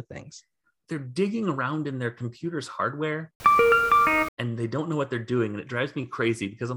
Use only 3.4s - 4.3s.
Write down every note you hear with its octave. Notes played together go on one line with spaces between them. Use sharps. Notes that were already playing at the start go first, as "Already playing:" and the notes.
D6
A#4
F6
D6
D#4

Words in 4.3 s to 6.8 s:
and they don't know what they're doing. And it drives me crazy because I'm